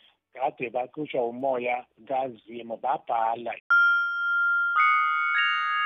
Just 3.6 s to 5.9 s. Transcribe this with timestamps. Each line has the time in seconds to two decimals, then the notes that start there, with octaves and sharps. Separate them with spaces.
3.70 F6
4.76 D#6 F#6 C7 C#7
5.35 G#6 A#6 F7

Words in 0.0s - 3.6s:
kade baqutshwa umoya kazimo babhala.